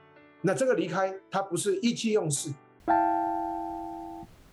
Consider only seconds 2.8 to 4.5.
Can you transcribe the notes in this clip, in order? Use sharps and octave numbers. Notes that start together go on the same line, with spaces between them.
E4 F5 G5 A5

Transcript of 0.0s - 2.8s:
那这个离开，它不是意气用事，